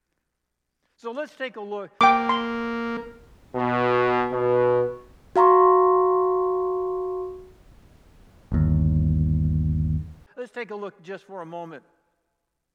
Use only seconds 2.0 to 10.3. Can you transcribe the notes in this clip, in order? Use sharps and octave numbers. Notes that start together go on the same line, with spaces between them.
A#3 G5 D6
C6
B2
B2
F#4 F5 A#5 C6 C#6
G1 D#2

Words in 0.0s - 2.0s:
So let's take a look.